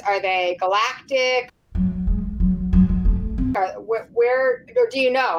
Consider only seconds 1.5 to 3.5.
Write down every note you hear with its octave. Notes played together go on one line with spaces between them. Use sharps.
F#3
G#3
F#3
F#3
G#3
A3
C4